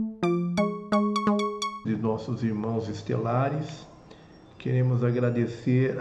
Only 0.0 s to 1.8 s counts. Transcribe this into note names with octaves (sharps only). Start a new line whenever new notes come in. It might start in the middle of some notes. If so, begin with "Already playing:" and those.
Already playing: A3
F3 D6
G#3 C#6
G#3 C#6
C#6
G#3
C#6
C#6